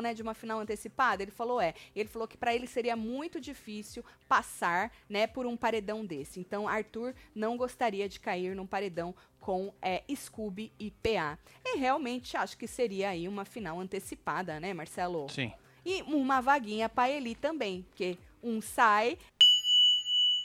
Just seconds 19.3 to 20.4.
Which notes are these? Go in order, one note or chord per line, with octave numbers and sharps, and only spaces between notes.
F#7